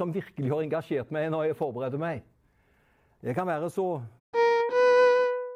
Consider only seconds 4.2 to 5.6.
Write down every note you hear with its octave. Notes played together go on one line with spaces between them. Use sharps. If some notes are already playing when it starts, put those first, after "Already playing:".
A#4
B4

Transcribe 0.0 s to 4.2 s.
som virkelig har engasjert meg når jeg forbereder meg. Det kan være så